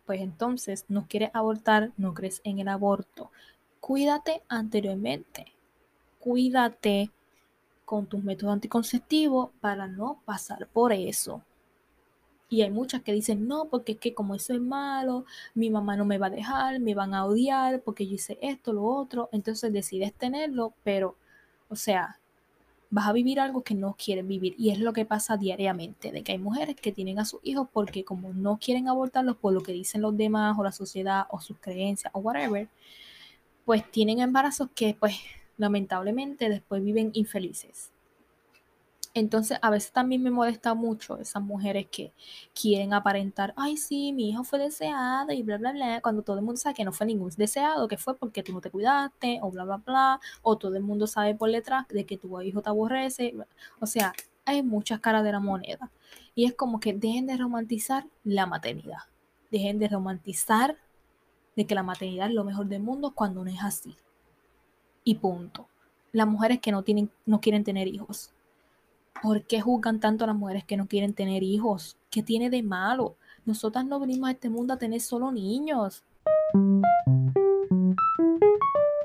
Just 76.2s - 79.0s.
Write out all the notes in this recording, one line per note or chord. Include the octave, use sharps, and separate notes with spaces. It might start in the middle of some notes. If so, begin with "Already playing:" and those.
D#5
G3
F5
C3
G4
F#3
E6
E4
G#4
C#6
D5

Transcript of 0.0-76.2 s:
Pues entonces no quieres abortar, no crees en el aborto. Cuídate anteriormente. Cuídate con tus métodos anticonceptivos para no pasar por eso. Y hay muchas que dicen, no, porque es que como eso es malo, mi mamá no me va a dejar, me van a odiar porque yo hice esto, lo otro. Entonces decides tenerlo, pero, o sea, vas a vivir algo que no quieres vivir. Y es lo que pasa diariamente, de que hay mujeres que tienen a sus hijos porque como no quieren abortarlos por lo que dicen los demás o la sociedad o sus creencias o whatever, pues tienen embarazos que pues lamentablemente después viven infelices. Entonces, a veces también me molesta mucho esas mujeres que quieren aparentar, ay, sí, mi hijo fue deseado y bla, bla, bla, cuando todo el mundo sabe que no fue ningún deseado, que fue porque tú no te cuidaste, o bla, bla, bla, o todo el mundo sabe por detrás de que tu hijo te aborrece. O sea, hay muchas caras de la moneda. Y es como que dejen de romantizar la maternidad. Dejen de romantizar de que la maternidad es lo mejor del mundo cuando no es así. Y punto. Las mujeres que no, tienen, no quieren tener hijos ¿Por qué juzgan tanto a las mujeres que no quieren tener hijos? ¿Qué tiene de malo? Nosotras no venimos a este mundo a tener solo niños,